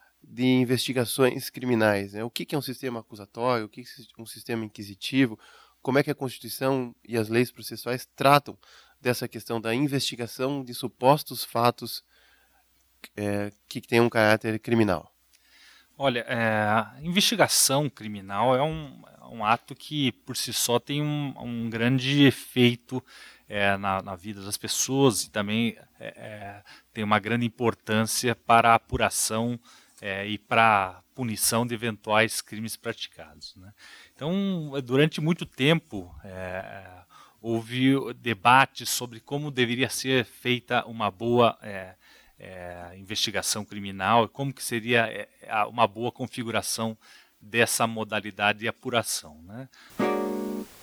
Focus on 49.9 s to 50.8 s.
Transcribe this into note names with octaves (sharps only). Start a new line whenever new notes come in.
G#3 A#3 D4 F#4 C#5 D5